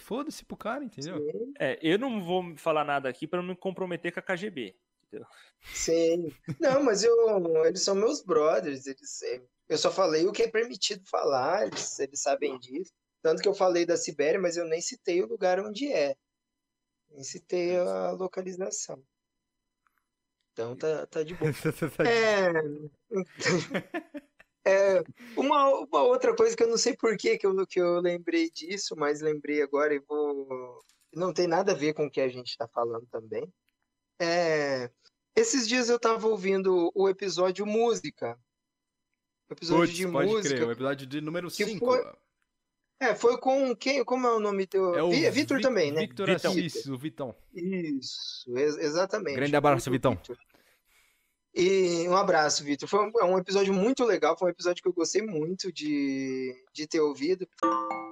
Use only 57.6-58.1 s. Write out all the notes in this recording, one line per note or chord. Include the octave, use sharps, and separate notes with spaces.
E4 C5 D6
C6
G5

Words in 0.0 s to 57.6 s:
Foda-se pro cara, entendeu? Sim, É, eu não vou falar nada aqui pra não me comprometer com a KGB. sim. Não, mas eu, eles são meus brothers. Eles, é, Eu só falei o que é permitido falar, eles, eles sabem disso. Tanto que eu falei da Sibéria, mas eu nem citei o lugar onde é. Nem citei a localização. Então tá, tá de boa. É, é uma, uma outra coisa que eu não sei por que, que, eu, que eu lembrei disso, mas lembrei agora e vou. Não tem nada a ver com o que a gente está falando também. É, esses dias eu tava ouvindo o episódio Música. O episódio Puts, de pode música. crer, o episódio de número que 5. foi- É, foi com quem? Como é o nome teu? É o Vi- Vitor Vi- também, né? Victor Vitão. Assis, o Vitão. Isso, ex- exatamente. Grande abraço, Vitão. Vitor. E um abraço, Vitor. Foi um, é um episódio muito legal, foi um episódio que eu gostei muito de, de ter ouvido.